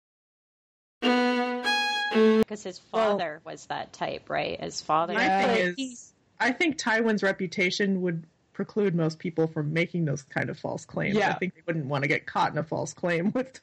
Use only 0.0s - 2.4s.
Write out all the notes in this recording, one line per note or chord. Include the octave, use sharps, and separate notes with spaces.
B3
G#5
A3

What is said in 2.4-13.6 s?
because his father was that type, right? His father. My thing is, I think Tywin's reputation would preclude most people from making those kind of false claims. Yeah. I think they wouldn't want to get caught in a false claim with